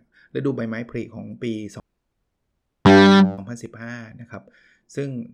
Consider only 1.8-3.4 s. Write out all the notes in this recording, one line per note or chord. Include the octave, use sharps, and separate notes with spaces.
G2 G3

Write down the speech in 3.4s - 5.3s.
2015 นะครับ ซึ่ง